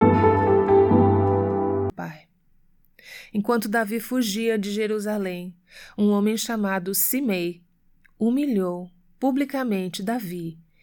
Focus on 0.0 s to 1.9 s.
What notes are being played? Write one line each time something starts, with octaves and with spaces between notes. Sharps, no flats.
G2 E3 B3 A4
A4
G4
G4
G2 E3 B3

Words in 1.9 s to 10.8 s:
pai. Enquanto Davi fugia de Jerusalém, um homem chamado Simei humilhou publicamente Davi